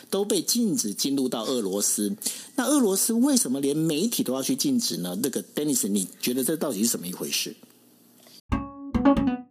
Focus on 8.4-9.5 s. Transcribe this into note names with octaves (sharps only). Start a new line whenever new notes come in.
C#4
B3
C#4
C#4
B3